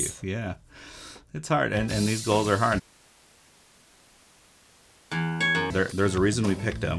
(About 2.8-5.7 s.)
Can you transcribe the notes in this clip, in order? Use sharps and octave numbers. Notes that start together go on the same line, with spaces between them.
E2
C#5
F#2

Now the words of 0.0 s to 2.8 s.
Thank you. Yeah. It's hard and, and these goals are hard.